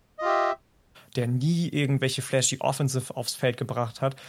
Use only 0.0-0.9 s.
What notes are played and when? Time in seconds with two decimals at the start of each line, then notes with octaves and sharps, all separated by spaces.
0.19 D#5
0.22 F4
0.25 G4
0.28 E5